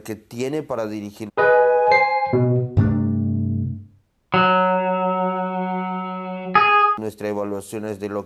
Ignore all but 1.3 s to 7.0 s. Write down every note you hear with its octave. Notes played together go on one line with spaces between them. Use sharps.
G#4 B4 D#5 G#5
C5 C7
B2
G2 C3 A3 D4
F#3
G#4